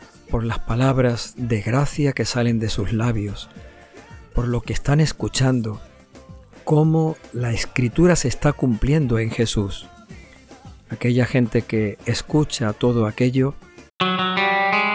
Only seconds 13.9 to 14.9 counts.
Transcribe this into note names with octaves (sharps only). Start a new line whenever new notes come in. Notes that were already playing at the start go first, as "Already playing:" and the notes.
F#3
F#3
G3
G#3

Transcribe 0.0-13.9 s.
por las palabras de gracia que salen de sus labios, por lo que están escuchando, cómo la escritura se está cumpliendo en Jesús. Aquella gente que escucha todo aquello